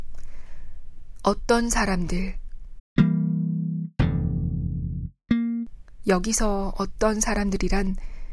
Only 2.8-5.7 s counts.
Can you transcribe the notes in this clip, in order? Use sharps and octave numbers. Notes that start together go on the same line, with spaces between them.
E3 G3 A#3
F1 E2 G2 D3
A#3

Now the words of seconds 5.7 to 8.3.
여기서 어떤 사람들이란